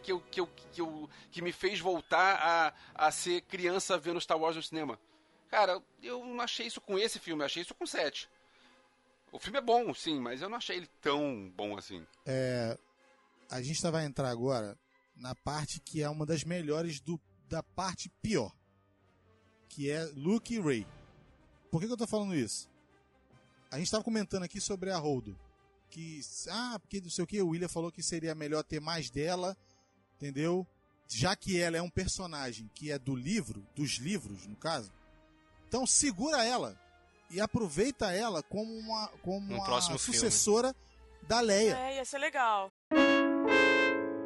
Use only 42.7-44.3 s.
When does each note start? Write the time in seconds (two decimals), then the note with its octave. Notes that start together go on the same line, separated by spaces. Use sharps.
42.91 D#4
42.96 C#4 E4 C#5
43.44 A4
43.49 E4 G#4 C5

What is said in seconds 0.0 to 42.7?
que, eu, que, eu, que, eu, que me fez voltar a, a ser criança vendo Star Wars no cinema. Cara, eu não achei isso com esse filme, eu achei isso com 7. O filme é bom, sim, mas eu não achei ele tão bom assim. É, a gente vai entrar agora na parte que é uma das melhores do, da parte pior. Que é Luke e Ray. Por que, que eu tô falando isso? A gente tava comentando aqui sobre a Holdo. Que, ah, porque não sei o que, o William falou que seria melhor ter mais dela, entendeu? Já que ela é um personagem que é do livro, dos livros, no caso. Então segura ela e aproveita ela como uma, como Um uma próximo filme. sucessora da Leia É, ia ser legal.